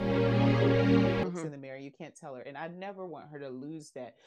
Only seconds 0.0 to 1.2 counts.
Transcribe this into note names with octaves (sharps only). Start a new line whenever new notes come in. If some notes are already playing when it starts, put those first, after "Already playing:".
Already playing: A#2 G3 A#3 C#4
G#4
A#4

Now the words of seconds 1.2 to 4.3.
looks in the mirror, you can't tell her. And I never want her to lose that.